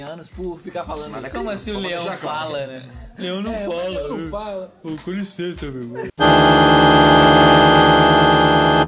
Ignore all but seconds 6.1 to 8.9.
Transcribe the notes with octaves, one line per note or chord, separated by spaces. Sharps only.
D2 D#3 E3 D4 G#4 G6